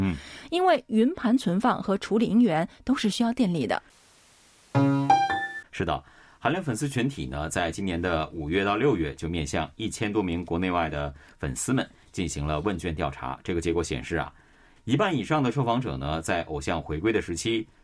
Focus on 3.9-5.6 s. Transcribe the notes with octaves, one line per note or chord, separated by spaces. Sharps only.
C#3
G5
A6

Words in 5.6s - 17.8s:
是的。韩流粉丝群体呢，在今年的五月到六月，就面向一千多名国内外的粉丝们进行了问卷调查。这个结果显示啊，一半以上的受访者呢，在偶像回归的时期，